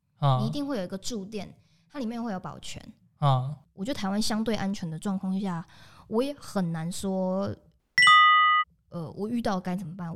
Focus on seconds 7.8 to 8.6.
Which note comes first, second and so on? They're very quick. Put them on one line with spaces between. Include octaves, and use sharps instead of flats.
B6 F#7 D#6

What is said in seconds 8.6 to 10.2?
呃，我遇到该怎么办？